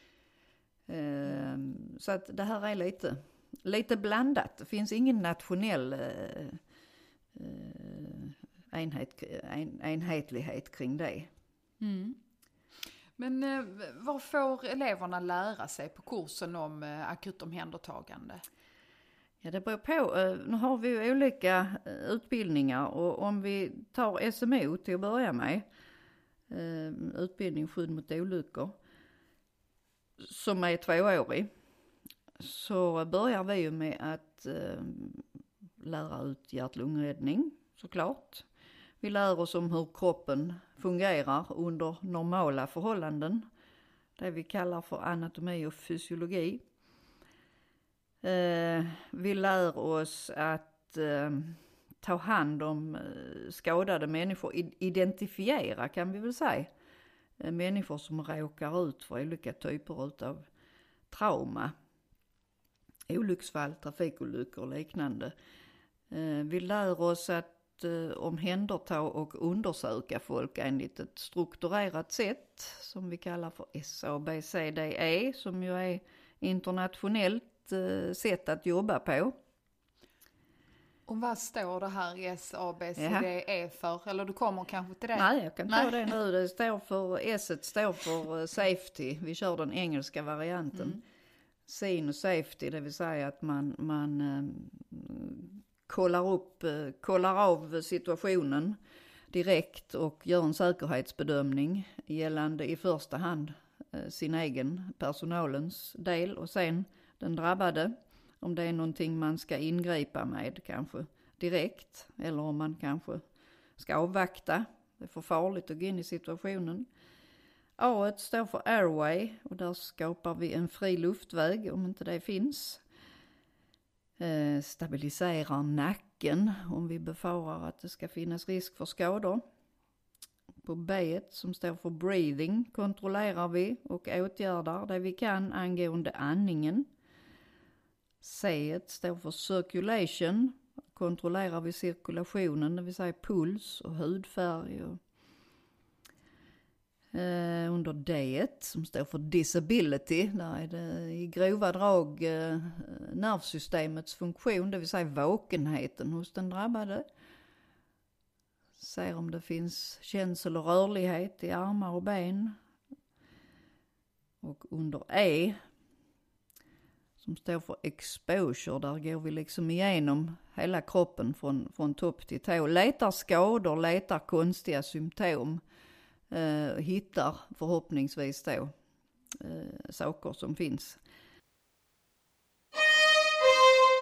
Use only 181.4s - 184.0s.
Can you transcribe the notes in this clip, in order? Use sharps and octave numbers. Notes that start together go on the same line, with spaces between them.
D#5
C5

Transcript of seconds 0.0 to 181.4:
Eh, så att det här är lite, lite blandat. Det finns ingen nationell eh, eh enhet, en, enhetlighet kring det. Mm. Men eh, vad får eleverna lära sig på kursen om eh, akutomhändertagande? Ja, det beror på. Eh, nu har vi ju olika eh, utbildningar och om vi tar SMO till att börja med, eh, utbildning skydd mot olyckor, som är tvåårig, så börjar vi ju med att lära ut hjärt-lungräddning såklart. Vi lär oss om hur kroppen fungerar under normala förhållanden. Det vi kallar för anatomi och fysiologi. Eh, vi lär oss att eh, ta hand om eh, skadade människor, identifiera kan vi väl säga. Människor som råkar ut för olika typer av trauma. Olycksfall, trafikolyckor och liknande. Vi lär oss att omhänderta och undersöka folk enligt ett strukturerat sätt som vi kallar för SABCDE som ju är internationellt eh, sätt att jobba på. Och vad står det här SABCDE för? Eller du kommer kanske till det? Nej, jag kan ta det nu. Det står för, S står för eh, safety. Vi kör den engelska varianten. Mm. Sin och safety, det vill säga att man, man eh, kollar upp, eh, kollar av situationen direkt och gör en säkerhetsbedömning gällande i första hand eh, sin egen, personalens del och sen den drabbade. Om det är någonting man ska ingripa med kanske direkt eller om man kanske ska avvakta. Det är för farligt att gå in i situationen. A står för airway och där skapar vi en fri luftväg om inte det finns. Eh, Stabiliserar nacken om vi befarar att det ska finnas risk för skador. På B som står för breathing kontrollerar vi och åtgärdar det vi kan angående andningen. C står för circulation, kontrollerar vi cirkulationen, det vill säga puls och hudfärg och Eh, under D som står för disability, där är det i grova drag eh, nervsystemets funktion, det vill säga vakenheten hos den drabbade. Ser om det finns känsel och rörlighet i armar och ben. Och under E, som står för exposure, där går vi liksom igenom hela kroppen från, från topp till tå. Letar skador, letar konstiga symptom eh, hittar förhoppningsvis då eh, saker som finns.